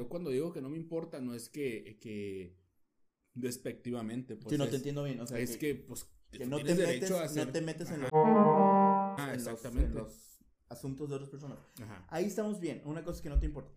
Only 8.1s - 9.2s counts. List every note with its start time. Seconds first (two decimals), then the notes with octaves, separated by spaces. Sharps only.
8.13 D#3
8.24 A3
8.34 G#3
8.44 D#3
8.54 G3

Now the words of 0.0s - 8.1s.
Yo cuando digo que no me importa, no es que, que despectivamente. Pues Sí, no es, te entiendo bien. O sea, es que, pues, que no te, metes, hacer- no te metes en, los,